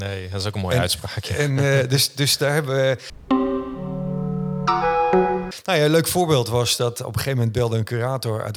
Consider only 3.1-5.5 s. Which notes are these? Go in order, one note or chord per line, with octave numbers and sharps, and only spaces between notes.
A2 C4 G4
D3 F#3
F4 F#5 A#5 D6 E6
B4 G#5
F#3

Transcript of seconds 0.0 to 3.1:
Nee, dat is ook een mooie En- uitspraak. En dus, dus daar hebben we.